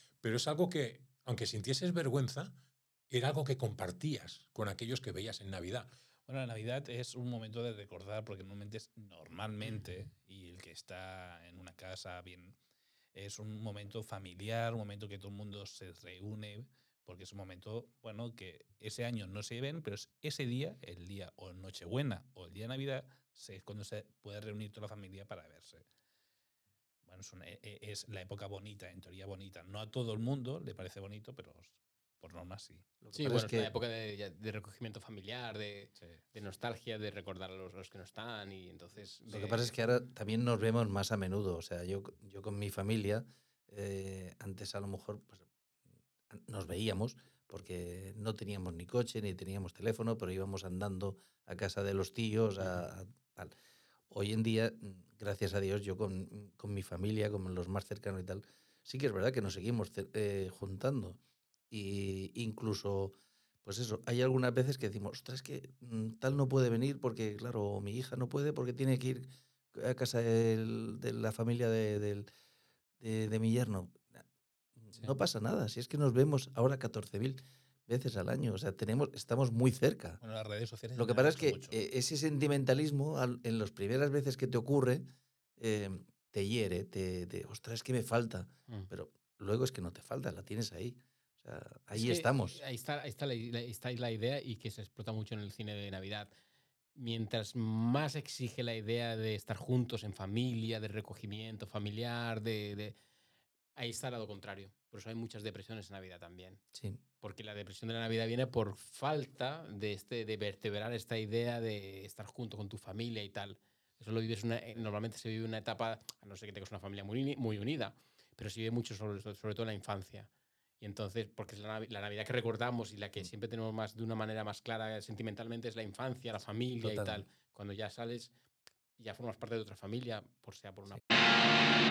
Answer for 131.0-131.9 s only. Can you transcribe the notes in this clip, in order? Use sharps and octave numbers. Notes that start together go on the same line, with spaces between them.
D2 A#2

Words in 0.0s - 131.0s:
pero es algo que, aunque sintieses vergüenza, era algo que compartías con aquellos que veías en Navidad. Bueno, la Navidad es un momento de recordar, porque normalmente es normalmente, y el que está en una casa bien, es un momento familiar, un momento que todo el mundo se reúne, porque es un momento, bueno, que ese año no se ven, pero es ese día, el día o Nochebuena o el día de Navidad, es cuando se puede reunir toda la familia para verse. Bueno, es, una- e- e- es la época bonita, en teoría bonita. No a todo el mundo le parece bonito, pero por norma sí. Lo que Sí, bueno, es es que una época de, de recogimiento familiar, de, de nostalgia, de recordar a los, los que no están y entonces... Lo que pasa es que ahora también nos vemos más a menudo. O sea, yo, yo con mi familia, eh, antes a lo mejor pues, nos veíamos porque no teníamos ni coche ni teníamos teléfono, pero íbamos andando a casa de los tíos, a, a tal. Hoy en día, mm, gracias a Dios, yo con, con mi familia, con los más cercanos y tal, sí que es verdad que nos seguimos eh, juntando. Y incluso, pues eso, hay algunas veces que decimos, ostras, es que mm, tal no puede venir porque, claro, mi hija no puede porque tiene que ir a casa del- de la familia de, del- de- de mi yerno. No pasa nada, si es que nos vemos ahora 14.000 veces al año, o sea, tenemos, estamos muy cerca. Bueno, las redes sociales. Lo que pasa es que mucho. eh, ese sentimentalismo, al- en las primeras veces que te ocurre, eh, te hiere, te, te, ostras, es que me falta. Mm. Pero luego es que no te falta, la tienes ahí. O sea, ahí Es estamos. Ahí está, ahí, está la, la- está ahí la idea y que se explota mucho en el cine de Navidad. Mientras más exige la idea de estar juntos en familia, de recogimiento familiar, de, de- ahí está el lado contrario. Por eso hay muchas depresiones en Navidad también. Sí. Porque la depresión de la Navidad viene por falta de, este, de vertebrar esta idea de estar junto con tu familia y tal. Eso lo vives una, eh, normalmente se vive una etapa, a no ser que tengas una familia muy, muy unida, pero se vive mucho sobre, sobre todo en la infancia. Y entonces, porque es la, Navi- la Navidad que recordamos y la Mm. que siempre tenemos más de una manera más clara sentimentalmente es la infancia, la familia y tal. Cuando ya sales, ya formas parte de otra familia, por sea por una Sí.